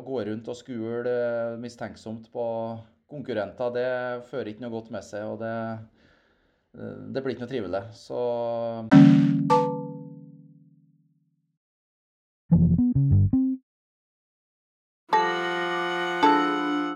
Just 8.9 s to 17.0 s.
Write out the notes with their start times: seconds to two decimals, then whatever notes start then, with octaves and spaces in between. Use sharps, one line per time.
8.92 D3 E3 G3 A#3 C#4
9.50 B4 A5 A#5 D6
12.51 F1 E3 F3 A#3
12.78 B3
12.95 C#3
13.11 G1 G2
13.33 C4
15.13 F3 G3 A4 F#5 D6 A#6
16.23 G#3 D4 E4 A4 E6